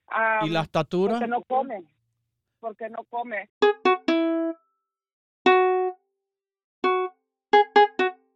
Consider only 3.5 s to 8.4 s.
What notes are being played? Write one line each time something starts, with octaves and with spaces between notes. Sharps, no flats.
G#4
F#4
E4
F#4
F#4
G#4
G#4
F#4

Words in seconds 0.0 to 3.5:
¿Y la estatura? Porque no come, porque no come.